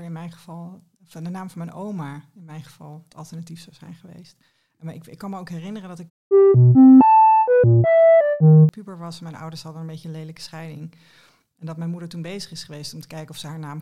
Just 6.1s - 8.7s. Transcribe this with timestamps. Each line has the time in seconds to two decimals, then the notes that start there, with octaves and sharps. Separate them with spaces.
6.31 G4
6.54 B2
6.75 C4
7.01 A5
7.48 B4
7.64 A#2
7.84 E5
8.21 D5
8.40 D#3